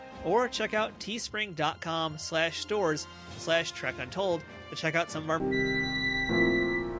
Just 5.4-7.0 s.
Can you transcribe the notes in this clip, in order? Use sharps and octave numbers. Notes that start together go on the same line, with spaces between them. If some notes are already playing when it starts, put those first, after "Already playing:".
Already playing: C3 D#3 G3
B6
A#2 F3 A3 C4 E4